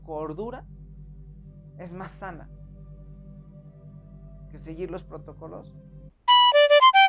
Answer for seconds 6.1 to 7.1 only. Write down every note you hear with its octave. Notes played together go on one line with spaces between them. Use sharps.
B5
D5
D5
C6
G5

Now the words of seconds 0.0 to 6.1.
cordura es más sana que seguir los protocolos